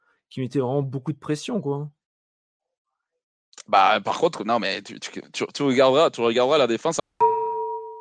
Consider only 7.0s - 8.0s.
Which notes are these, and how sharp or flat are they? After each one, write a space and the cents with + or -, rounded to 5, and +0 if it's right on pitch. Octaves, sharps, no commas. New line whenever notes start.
A4 +15 A#5 +30